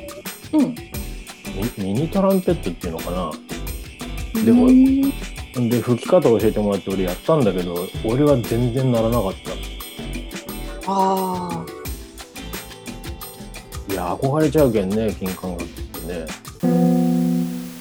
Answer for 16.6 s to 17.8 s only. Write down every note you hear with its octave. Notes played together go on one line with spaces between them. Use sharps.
F3 B3